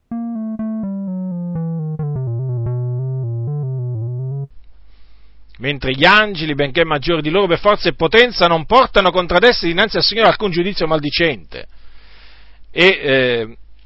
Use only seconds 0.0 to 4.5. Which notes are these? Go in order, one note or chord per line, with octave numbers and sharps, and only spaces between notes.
A#3
A3
A3
G3
F#3
F3
E3
D#3
D#3
D3
C3
A#2
C3
B2
A#2
B2
C3
A#2
D3
C3
B2
A2
A#2
B2
C3
C#3